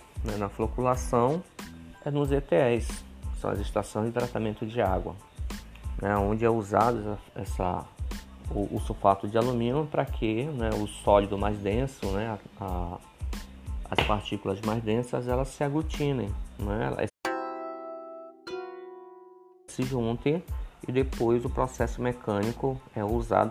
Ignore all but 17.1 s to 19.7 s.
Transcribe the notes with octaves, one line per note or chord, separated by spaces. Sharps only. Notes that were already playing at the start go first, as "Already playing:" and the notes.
C3 E4 F#4 E5
F4 F#4 B4 F6